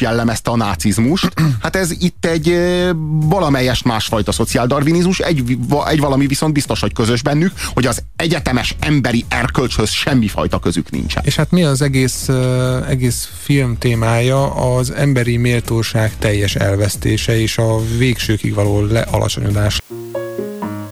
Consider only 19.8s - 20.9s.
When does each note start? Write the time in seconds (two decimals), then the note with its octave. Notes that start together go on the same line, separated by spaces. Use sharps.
19.90 A#2
20.15 A#2 C#5
20.38 G#3
20.62 G#2